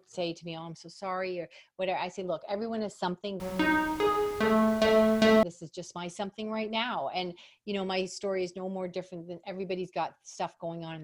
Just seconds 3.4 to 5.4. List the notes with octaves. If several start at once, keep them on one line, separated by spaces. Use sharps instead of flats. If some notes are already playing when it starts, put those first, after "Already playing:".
Already playing: F#3
D#4
G#4
A3
A3
A3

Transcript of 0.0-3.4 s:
say to me oh i'm so sorry or whatever i say look everyone has something.